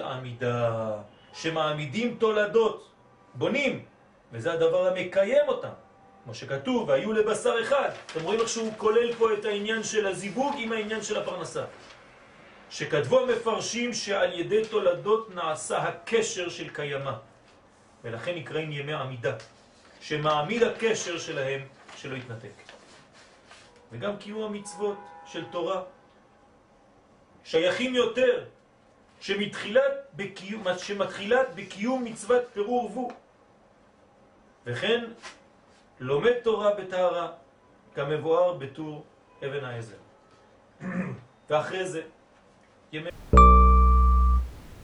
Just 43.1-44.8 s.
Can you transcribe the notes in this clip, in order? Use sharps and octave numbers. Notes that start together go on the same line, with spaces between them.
B1 D6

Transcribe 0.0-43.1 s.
עמידה, שמעמידים תולדות, בונים, וזה הדבר המקיים אותם. כמו שכתוב, והיו לבשר אחד. אתם רואים איך שהוא כולל פה את העניין של הזיווג עם העניין של הפרנסה. שכתבו המפרשים שעל ידי תולדות נעשה הקשר של קיימה. ולכן נקראים ימי עמידה, שמעמיד הקשר שלהם שלא יתנתק. וגם קיום המצוות של תורה שייכים יותר, שמתחילת בקיום, שמתחילת בקיום מצוות פירור וו. וכן לומד תורה בתארה, כמבואר בטור אבן העזר. ואחרי זה, ימי